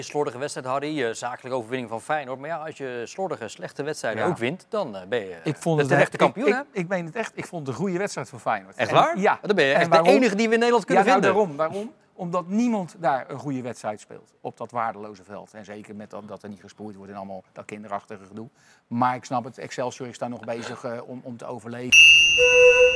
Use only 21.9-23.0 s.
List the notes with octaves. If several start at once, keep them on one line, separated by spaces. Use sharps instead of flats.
E7 F7
B4